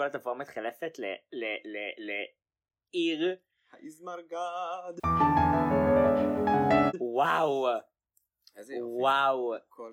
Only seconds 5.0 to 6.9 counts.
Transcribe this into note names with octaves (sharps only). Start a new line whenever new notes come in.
E2 D6
D3 A5
E2 G#5
B3 E5
G#3 C#5
B3 C#5
D5
G#3 E5
D4
G#3
G#5
C#3 F#5
D4 E5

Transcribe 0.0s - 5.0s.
כל התופעה מתחלפת ל- ל- ל- לעיר, האיזמרגד.